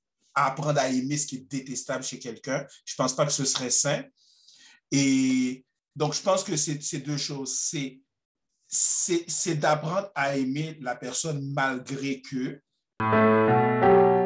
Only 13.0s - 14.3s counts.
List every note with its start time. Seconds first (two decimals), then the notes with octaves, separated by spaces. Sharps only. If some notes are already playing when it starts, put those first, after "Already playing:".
Already playing: A2
13.13 A3
13.48 B2
13.81 F#3 G4